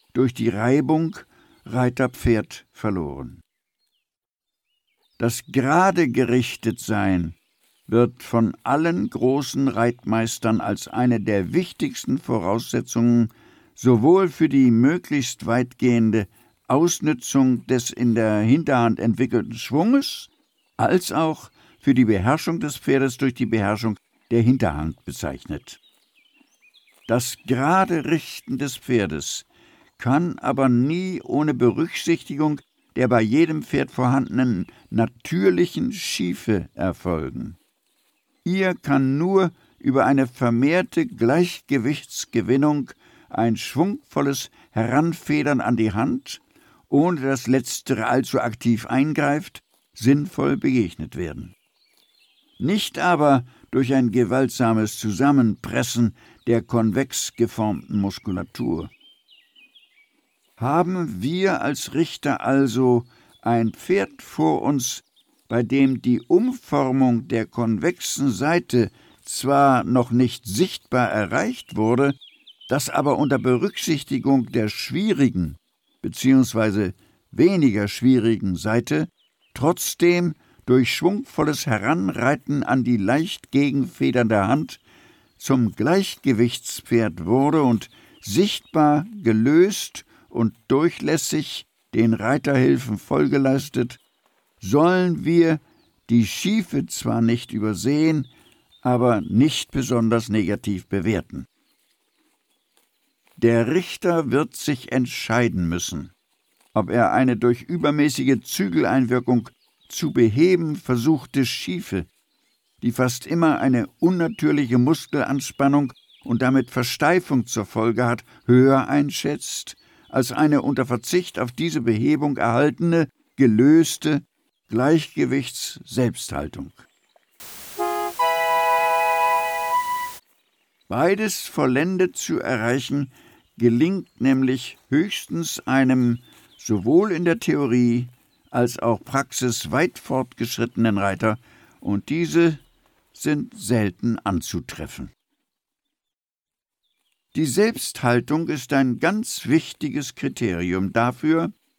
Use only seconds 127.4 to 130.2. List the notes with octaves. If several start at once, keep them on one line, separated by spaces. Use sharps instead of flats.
F4 G#4
B4 E5 G#5 B5